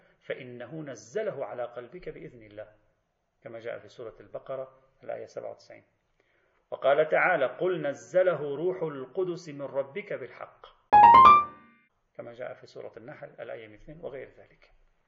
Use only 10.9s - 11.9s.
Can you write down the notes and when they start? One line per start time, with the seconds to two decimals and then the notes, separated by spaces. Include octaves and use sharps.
10.93 G#5
11.03 A#5
11.14 C6
11.25 D6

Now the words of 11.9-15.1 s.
كما جاء في سورة النحل الآية 200 وغير ذلك.